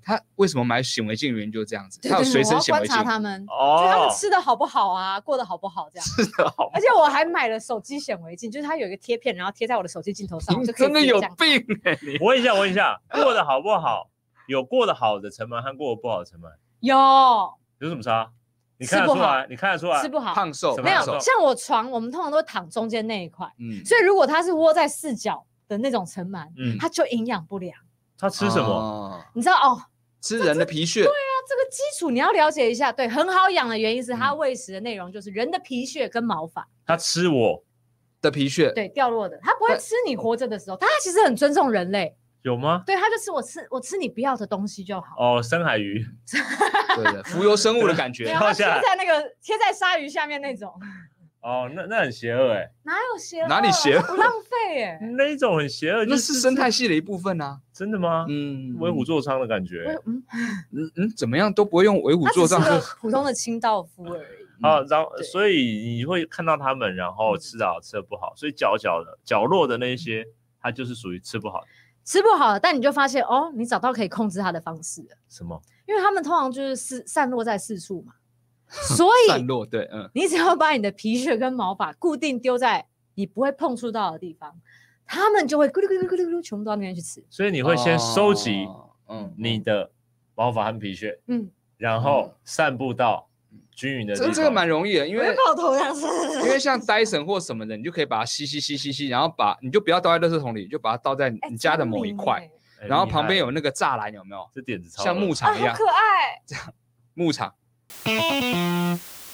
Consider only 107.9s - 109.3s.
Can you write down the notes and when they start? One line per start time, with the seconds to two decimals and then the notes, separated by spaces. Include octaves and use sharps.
108.07 A3
108.19 E4
108.30 C#4
108.41 B3
108.53 F3